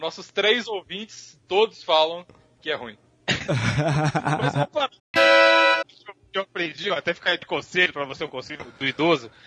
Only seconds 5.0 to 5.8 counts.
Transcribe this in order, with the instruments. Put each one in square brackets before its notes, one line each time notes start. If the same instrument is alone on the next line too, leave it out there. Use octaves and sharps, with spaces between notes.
[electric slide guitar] E4 [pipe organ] B4 G5 E6 [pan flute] C#5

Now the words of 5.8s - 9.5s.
que eu- aprendi, ó, até ficar de conselho pra você, um conselho do idoso.